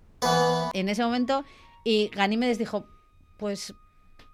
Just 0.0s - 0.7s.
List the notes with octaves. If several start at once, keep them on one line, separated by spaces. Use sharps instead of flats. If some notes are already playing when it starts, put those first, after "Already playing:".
E3 B3 B4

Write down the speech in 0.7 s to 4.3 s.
en ese momento, y Ganímedes dijo, pues,